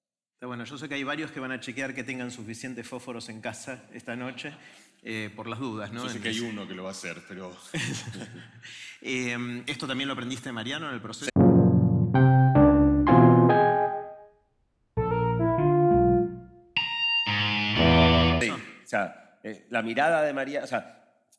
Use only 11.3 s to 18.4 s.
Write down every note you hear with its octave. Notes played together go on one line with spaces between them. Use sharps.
F#2 A#2 C#3 F3
C3 G5
C#2 D4
B2 E3 C4 F4 G#5 C6
G#4 D#5 G5 G#5
A#1 A4
A#4
E4
D3 F4
B1 G#3
A#5
G#2
E2 F4 D5